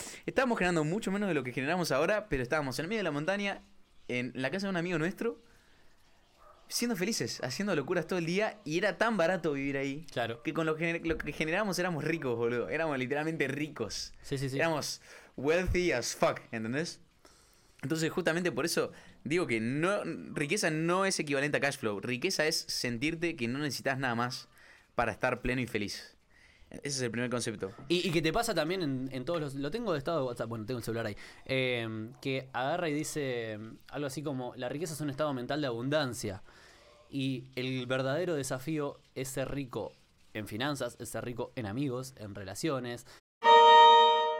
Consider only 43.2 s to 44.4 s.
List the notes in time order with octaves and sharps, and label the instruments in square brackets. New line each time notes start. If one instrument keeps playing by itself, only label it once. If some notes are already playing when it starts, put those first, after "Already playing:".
[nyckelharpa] A#4 D#5